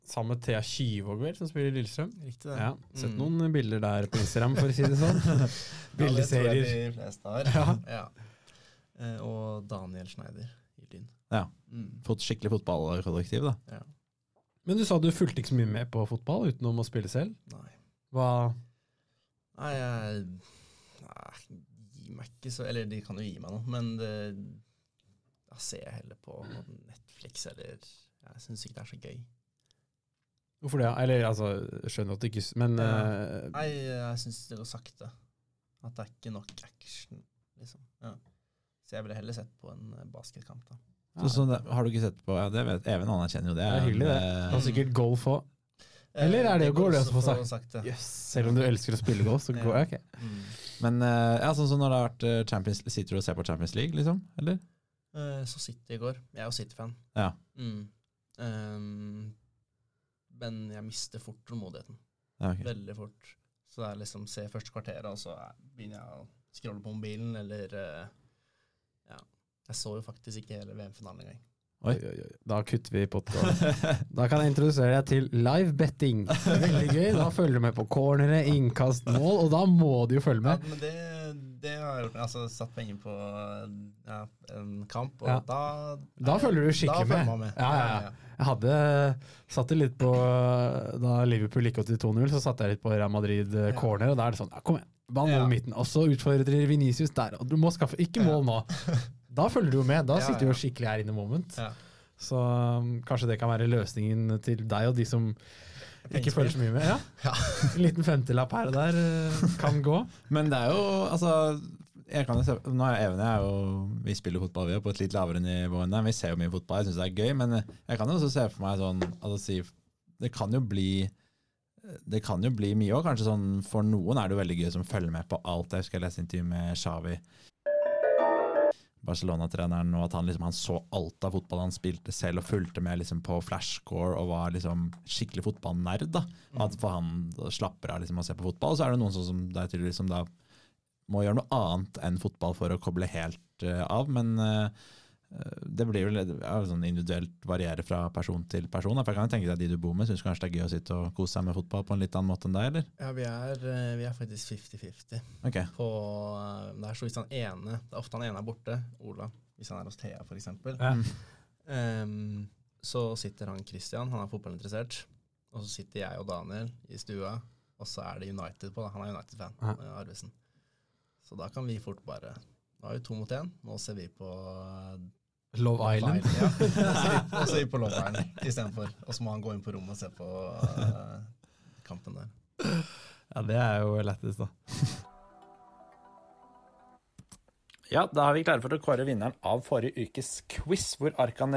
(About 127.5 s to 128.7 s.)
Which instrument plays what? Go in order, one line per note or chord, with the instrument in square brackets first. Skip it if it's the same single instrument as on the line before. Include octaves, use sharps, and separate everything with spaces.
[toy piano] D5
D#5 B5
A4 C5 D5 E5 F5
E4 E5 G#5 B5 D6 D#6
G4 A#4 B4 F5
D#4 A4 D5 D#5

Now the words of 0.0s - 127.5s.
Sammen med Thea Kyvåg, som spiller i Lillestrøm. Riktig det. Ja, Sett Mm. noen bilder der på Instagram, for å si det sånn. Ja, det tror Bildeserier. jeg de fleste har. Ja. Ja. Eh, og Daniel Schneider i Lyn. Ja. Mm. Fått skikkelig fotballkollektiv, da. Ja. Men du sa du fulgte ikke så mye med på fotball utenom å spille selv. Nei. Hva Nei, jeg nei, gir meg ikke så Eller de kan jo gi meg noe, men det da ser jeg heller på Netflix, eller Jeg syns ikke det er så gøy. Hvorfor det? Eller altså, skjønner at det ikke Men eh, Nei, jeg syns det går sakte. At det er ikke nok action, liksom. Ja. Så jeg ville heller sett på en eh, basketkamp, da. Så, så det, har du ikke sett på ja, det vet, Even anerkjenner jo det. det er hyggelig, det. det er sikkert golf òg. Eller er det- Eh, går det også for? Yes. Selv om du elsker å spille golf, så går jeg ok. Mm. Men eh, ja, sånn som når det har vært eh, Champions Sitter du og ser på Champions League, liksom? Eller? Eh, Så City i går. Jeg er jo City-fan. Ja. Mm. Um, men jeg mister fort tålmodigheten. ja okay. Veldig fort. Så det er liksom se første kvarteret, og så er- begynner jeg å scrolle på mobilen, eller eh, Ja. Jeg så jo faktisk ikke hele VM-finalen engang. Oi. Oi, oi, oi. Da kutter vi podkast. Da kan jeg introdusere deg til live betting. Veldig gøy. Da følger du med på cornere, innkast, mål, og da må du jo følge Ja, med. men det, det har jeg gjort. Altså satt penger på ja, en kamp, og Ja. da Da følger du skikkelig med. med. Ja, ja, ja. Jeg hadde satte litt på Da Liverpool gikk opp til 2-0, så satte jeg litt på Real Madrid eh, corner, og da er det sånn ja, Kom igjen, ball Ja. over midten. Og så utfordrer Venicius der, og du må skaffe Ikke mål nå. Da følger du jo med. Da sitter du jo skikkelig her in the moment. Ja. Så um, kanskje det kan være løsningen til deg og de som ikke føler følger så mye med. Ja. Ja. En liten femtilapp her og der uh, kan gå. Men det er jo altså jeg kan jo se, nå er Even jeg jo, Vi spiller fotball vi er på et litt lavere nivå enn dem. Vi ser jo mye fotball, jeg syns det er gøy. Men jeg kan jo også se for meg sånn altså, si, Det kan jo bli det kan jo bli mye òg. Sånn for noen er det jo veldig gøy som følger med på alt. Jeg husker jeg leste intervju med Xavi,